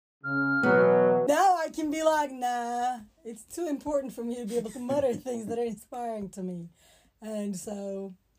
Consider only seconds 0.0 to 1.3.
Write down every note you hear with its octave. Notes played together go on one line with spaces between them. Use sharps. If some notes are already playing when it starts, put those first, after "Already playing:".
C#3 F6
B2 E3 F#3 B3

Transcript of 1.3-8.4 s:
now I can be like, nah, it's too important for me to be able to mutter things that are inspiring to me. And so,